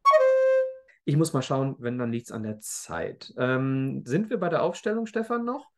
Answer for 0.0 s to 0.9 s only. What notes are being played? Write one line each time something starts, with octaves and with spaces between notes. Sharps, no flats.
C#6
D#5
C5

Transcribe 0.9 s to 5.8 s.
Ich muss mal schauen, wenn dann liegt es an der Zeit. Ähm, sind wir bei der Aufstellung, Stefan, noch?